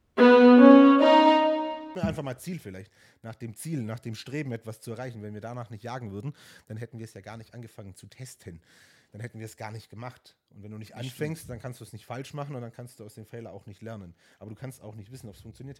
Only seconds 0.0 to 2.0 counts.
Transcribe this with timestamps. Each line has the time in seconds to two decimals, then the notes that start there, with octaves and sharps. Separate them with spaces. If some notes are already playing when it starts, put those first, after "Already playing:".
0.18 B3
0.59 C#4
1.01 D#4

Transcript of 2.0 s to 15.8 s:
wir einfach mal Ziel vielleicht, nach dem Ziel, nach dem Streben, etwas zu erreichen, wenn wir danach nicht jagen würden, dann hätten wir es ja gar nicht angefangen zu testen. Dann hätten wir es gar nicht gemacht. Und wenn du nicht anfängst, dann kannst du es nicht falsch machen und dann kannst du aus dem Fehler auch nicht lernen. Aber du kannst auch nicht wissen, ob es funktioniert